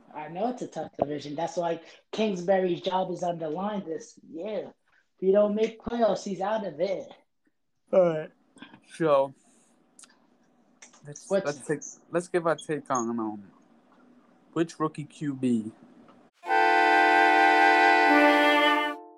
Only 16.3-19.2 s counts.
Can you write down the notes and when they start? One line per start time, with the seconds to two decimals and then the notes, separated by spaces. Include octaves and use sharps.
16.49 D#4 F4 A4 B4 G5
18.06 D4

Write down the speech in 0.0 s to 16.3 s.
I know it's a tough division. That's why Kingsbury's job is on the line this year. If you don't make playoffs, he's out of it. All right. So Let's let's take let's give our take on um, which rookie QB